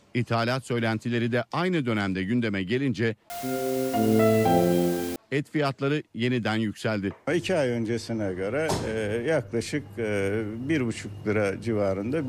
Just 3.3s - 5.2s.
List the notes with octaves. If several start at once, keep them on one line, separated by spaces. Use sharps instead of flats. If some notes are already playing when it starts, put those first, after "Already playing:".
Already playing: F5
C3
A2 F5
E5
F2 G5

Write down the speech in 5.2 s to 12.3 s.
et fiyatları yeniden yükseldi. İki ay öncesine göre e, yaklaşık e, bir buçuk lira civarında